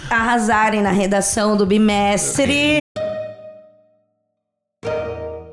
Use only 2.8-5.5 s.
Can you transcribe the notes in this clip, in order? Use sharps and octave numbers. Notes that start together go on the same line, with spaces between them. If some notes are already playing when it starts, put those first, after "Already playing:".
D#5
E2 A#4 D#5